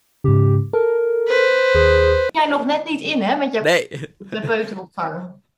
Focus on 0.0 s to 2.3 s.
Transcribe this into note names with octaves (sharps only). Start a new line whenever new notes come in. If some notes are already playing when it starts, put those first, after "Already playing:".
G#2 C#3 G4
A4 A#4
B4 C5
D#2 G#4